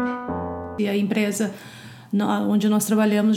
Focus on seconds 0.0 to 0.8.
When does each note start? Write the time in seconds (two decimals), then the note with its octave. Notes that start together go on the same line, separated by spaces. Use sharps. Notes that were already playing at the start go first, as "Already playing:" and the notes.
Already playing: B3
0.28 F2